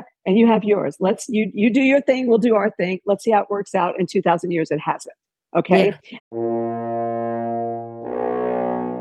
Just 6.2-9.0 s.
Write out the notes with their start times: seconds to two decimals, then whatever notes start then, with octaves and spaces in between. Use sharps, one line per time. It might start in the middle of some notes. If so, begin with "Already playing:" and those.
6.32 A#2
8.01 B1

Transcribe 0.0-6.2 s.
and you have yours. Let's, you, you do your thing, we'll do our thing. Let's see how it works out. In 2000 years, it hasn't. Okay. Yeah.